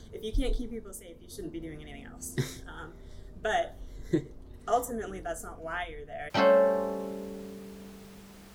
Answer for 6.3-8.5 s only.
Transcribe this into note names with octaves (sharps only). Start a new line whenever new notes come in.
G3 A3 C#4 F#4 A4 C5